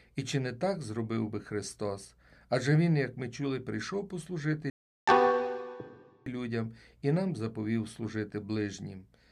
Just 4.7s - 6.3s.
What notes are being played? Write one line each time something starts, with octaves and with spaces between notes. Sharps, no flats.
B3 F#4 G4 A5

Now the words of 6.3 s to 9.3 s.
людям і нам заповів служити ближнім.